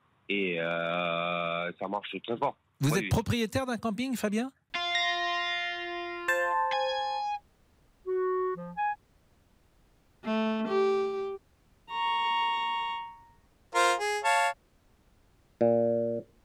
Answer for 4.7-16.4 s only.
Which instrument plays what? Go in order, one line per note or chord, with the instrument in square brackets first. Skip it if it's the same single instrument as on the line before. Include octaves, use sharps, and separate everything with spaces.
[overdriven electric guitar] F4
[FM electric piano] A#6
C5 A5
[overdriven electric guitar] G#5
[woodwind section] F#4
F3
G#5
[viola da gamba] A3
G4
[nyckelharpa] A#5 C#6
[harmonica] F4 A#4 C5
G#4
C#5 F5 A5
[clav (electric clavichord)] A#2